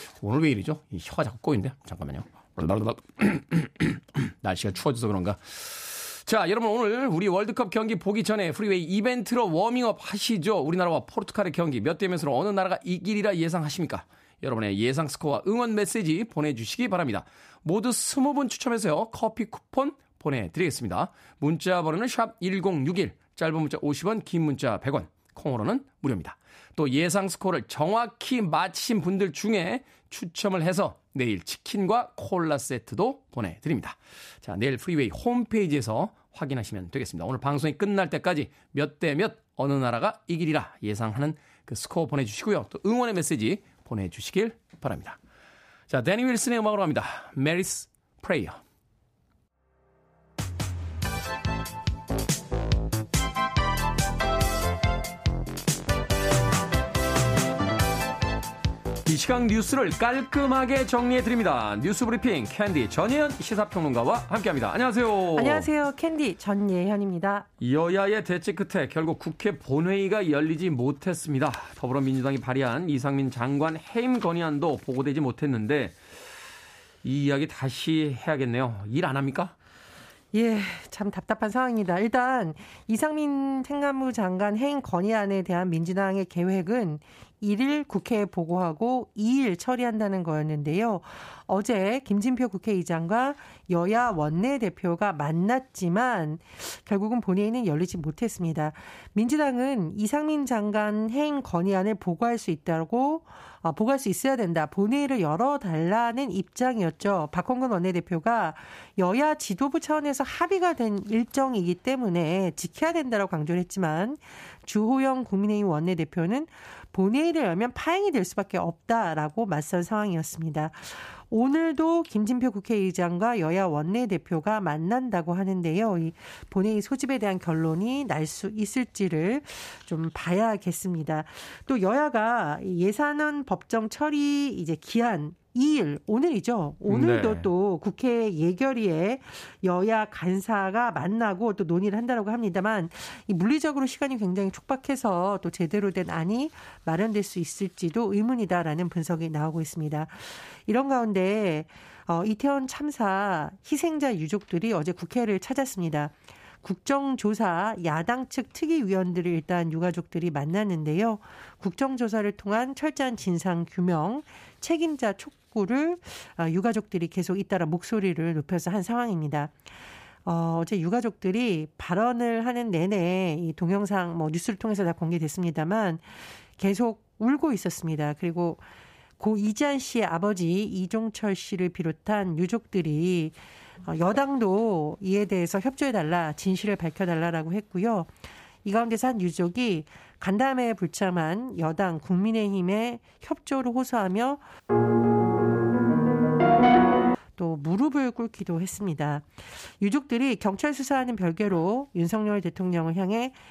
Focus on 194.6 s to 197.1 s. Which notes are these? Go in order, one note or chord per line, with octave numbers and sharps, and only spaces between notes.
A#2 G#4
A#2 G#4
A#2 G#4
F#3
A#2
A#2
B3
D#3
B3
D#3
F#3 F5
B3
F#5
F#3
B3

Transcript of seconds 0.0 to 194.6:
오늘 왜 이러죠? 이 혀가 자꾸 꼬인데 잠깐만요. 날씨가 추워져서 그런가. 자, 여러분 오늘 우리 월드컵 경기 보기 전에 프리웨이 이벤트로 워밍업 하시죠. 우리나라와 포르투갈의 경기 몇 대 몇으로 어느 나라가 이기리라 예상하십니까? 여러분의 예상 스코어 응원 메시지 보내주시기 바랍니다. 모두 20분 추첨해서요. 커피 쿠폰 보내드리겠습니다. 문자 번호는 샵 1061, 짧은 문자 50원, 긴 문자 100원. 콩으로는 무료입니다. 또 예상 스코어를 정확히 맞히신 분들 중에 추첨을 해서 내일 치킨과 콜라 세트도 보내드립니다. 자, 내일 프리웨이 홈페이지에서 확인하시면 되겠습니다. 오늘 방송이 끝날 때까지 몇 대 몇 어느 나라가 이기리라 예상하는 그 스코어 보내주시고요. 또 응원의 메시지 보내주시길 바랍니다. 자, Danny Wilson의 음악으로 합니다. Mary's Prayer. 시각 뉴스를 깔끔하게 정리해 드립니다. 뉴스 브리핑 캔디 전예현 시사평론가와 함께합니다. 안녕하세요. 안녕하세요. 캔디 전예현입니다. 여야의 대치 끝에 결국 국회 본회의가 열리지 못했습니다. 더불어민주당이 발의한 이상민 장관 해임 건의안도 보고되지 못했는데 이 이야기 다시 해야겠네요. 일 안 합니까? 예, 참 답답한 상황입니다. 일단 이상민 행안부 장관 해임 건의안에 대한 민주당의 계획은 1일 국회에 보고하고 2일 처리한다는 거였는데요. 어제 김진표 국회의장과 여야 원내대표가 만났지만 결국은 본회의는 열리지 못했습니다. 민주당은 이상민 장관 해임 건의안을 보고할 수 있다고 어, 보고할 수 있어야 된다. 본회의를 열어달라는 입장이었죠. 박홍근 원내대표가 여야 지도부 차원에서 합의가 된 일정이기 때문에 지켜야 된다라고 강조를 했지만 주호영 국민의힘 원내대표는 본회의 를 열면 파행이 될 수밖에 없다라고 맞선 상황이었습니다. 오늘도 김진표 국회의장과 여야 원내대표가 만난다고 하는데요. 이 본회의 소집에 대한 결론이 날 수 있을지를 좀 봐야겠습니다. 또 여야가 예산안 법정 처리 이제 기한 2일 오늘이죠. 오늘도 네. 또 국회 예결위에 여야 간사가 만나고 또 논의를 한다라고 합니다만 이 물리적으로 시간이 굉장히 촉박해서 또 제대로 된 안이 마련될 수 있을지도 의문이다라는 분석이 나오고 있습니다. 이런 가운데 어 이태원 참사 희생자 유족들이 어제 국회를 찾았습니다. 국정조사 야당 측 특위위원들을 일단 유가족들이 만났는데요. 국정조사를 통한 철저한 진상 규명, 책임자 촉구를 아, 유가족들이 계속 잇따라 목소리를 높여서 한 상황입니다. 어, 어제 유가족들이 발언을 하는 내내 이 동영상 뭐 뉴스를 통해서 다 공개됐습니다만 계속 울고 있었습니다. 그리고 고 이지한 씨의 아버지 이종철 씨를 비롯한 유족들이 어, 여당도 이에 대해서 협조해달라, 진실을 밝혀달라라고 했고요. 이 가운데서 한 유족이 간담회에 불참한 여당 국민의힘의 협조를 호소하며